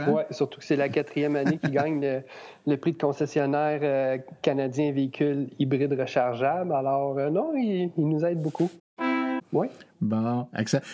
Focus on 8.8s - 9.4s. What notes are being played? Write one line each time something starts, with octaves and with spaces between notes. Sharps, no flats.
C4 E4